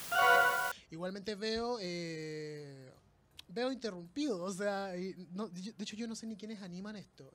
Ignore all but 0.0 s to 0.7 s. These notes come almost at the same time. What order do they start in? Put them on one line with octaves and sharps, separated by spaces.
F5 F#5 C#5 B4